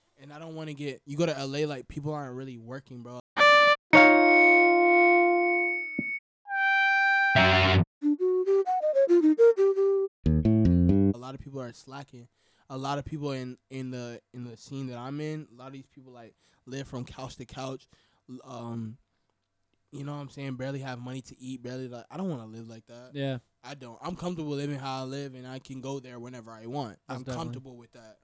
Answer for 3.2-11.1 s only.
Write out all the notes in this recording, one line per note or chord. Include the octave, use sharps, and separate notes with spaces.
D5
D#4 F4 C#5 F5 C#7
G5
F#2 E5
D4
F#4
G4
F#5
D#5
C#5
F4
D#4
A#4
G4
G4
D#2
A2
F2
G2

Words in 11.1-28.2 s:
A lot of people are slacking. A lot of people in in the in the scene that I'm in, a lot of these people like live from couch to couch. Um, you know what I'm saying? Barely have money to eat. Barely like. I don't want to live like that. yeah. I don't. I'm comfortable living how I live, and I can go there whenever I want. Most I'm definitely. comfortable with that.